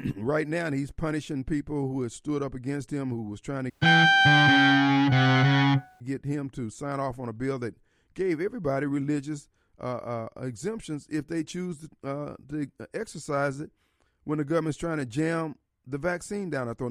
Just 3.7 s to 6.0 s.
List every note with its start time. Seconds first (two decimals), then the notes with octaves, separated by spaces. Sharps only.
3.83 E3 G5
4.26 D3
4.48 C#3
5.12 C3 F#5
5.44 C#3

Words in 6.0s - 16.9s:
get him to sign off on a bill that gave everybody religious uh, uh, exemptions if they choose uh, to exercise it when the government's trying to jam the vaccine down our throat.